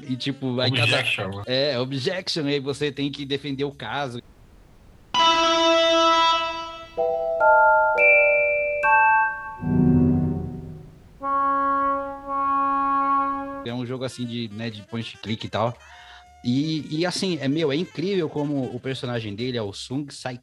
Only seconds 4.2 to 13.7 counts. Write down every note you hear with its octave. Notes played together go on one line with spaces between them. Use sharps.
E5 B5
B4 E5 G5
D#5 G5 A5 F6
B4 D5 D7 E7
A5 C#6 G6 E7
G1 F2 C3 D#3 F#3 B3
C#4
C#4